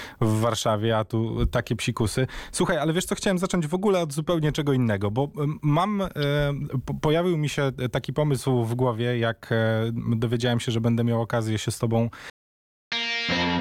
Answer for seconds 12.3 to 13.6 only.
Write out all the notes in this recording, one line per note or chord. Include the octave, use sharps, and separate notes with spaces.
A#3
F2 C4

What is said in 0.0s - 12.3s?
w Warszawie, a tu takie psikusy. Słuchaj, ale wiesz co, chciałem zacząć w ogóle od zupełnie czego innego, bo mam, e, pojawił mi się taki pomysł w głowie, jak dowiedziałem się, że będę miał okazję się z Tobą